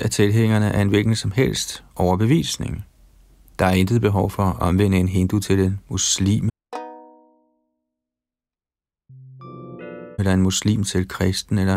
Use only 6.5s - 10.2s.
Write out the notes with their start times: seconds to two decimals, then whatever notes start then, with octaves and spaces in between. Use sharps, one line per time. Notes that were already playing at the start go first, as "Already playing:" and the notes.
6.73 B3 D#4
9.09 C3
9.41 B1 E2 F3 D6
9.79 A4 B4 D5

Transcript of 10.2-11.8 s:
eller en muslim til kristen eller